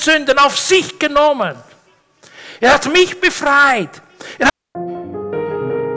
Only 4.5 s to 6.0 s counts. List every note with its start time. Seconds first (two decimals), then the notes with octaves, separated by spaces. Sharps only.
4.75 F3 F4
4.95 F4
5.04 G2
5.14 G#4
5.33 D#3 A#4
5.51 G#4
5.61 C3
5.70 A#4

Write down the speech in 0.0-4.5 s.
Sünden auf sich genommen. Er hat mich befreit. Er